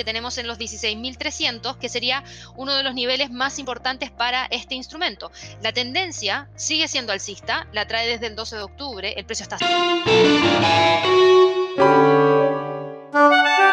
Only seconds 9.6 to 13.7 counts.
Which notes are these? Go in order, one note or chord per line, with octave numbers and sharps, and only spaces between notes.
F4
B1 A4
D4
G#2 F4
E5 G#5
F#4
D3 C#4 G4 C#5 B5
D4
F#5
A5
G4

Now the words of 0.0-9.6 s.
tenemos en los 16.300, que sería uno de los niveles más importantes para este instrumento. La tendencia sigue siendo alcista, la trae desde el 12 de octubre, el precio está